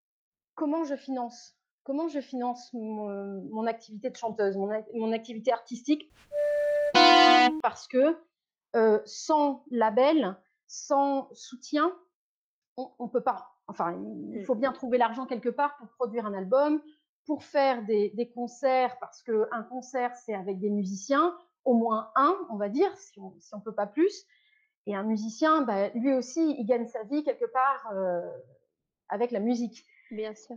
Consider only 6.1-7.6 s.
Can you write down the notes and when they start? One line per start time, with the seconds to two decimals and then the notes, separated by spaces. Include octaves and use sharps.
6.32 D5
6.95 B3 D#4 F4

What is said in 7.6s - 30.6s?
Parce que sans label, sans soutien, on, on peut pas. Enfin, il faut bien trouver l'argent quelque part pour produire un album, pour faire des, des concerts, parce que un concert c'est avec des musiciens, au moins un, on va dire, si on si on peut pas plus. Et un musicien, bah, lui aussi, il gagne sa vie quelque part euh, avec la musique. Bien sûr.